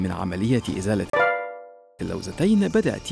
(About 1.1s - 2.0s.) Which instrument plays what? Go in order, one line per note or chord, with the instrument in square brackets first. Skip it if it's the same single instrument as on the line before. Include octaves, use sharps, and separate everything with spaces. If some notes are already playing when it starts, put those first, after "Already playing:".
[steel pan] D5
B4
F5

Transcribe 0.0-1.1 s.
من عملية إزالة